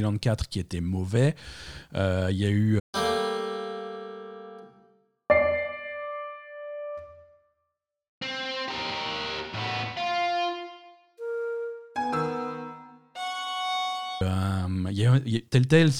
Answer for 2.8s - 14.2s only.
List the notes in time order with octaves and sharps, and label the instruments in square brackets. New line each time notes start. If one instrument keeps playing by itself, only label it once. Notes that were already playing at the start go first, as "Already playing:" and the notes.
[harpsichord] G3 A3 A#3
[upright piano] D5 C7
[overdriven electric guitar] C4
G4 A#4
A2 B3
F4
[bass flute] A#4
[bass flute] B3 [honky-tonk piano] G#5
[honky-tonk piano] D#3 E6
[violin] F#5 C#6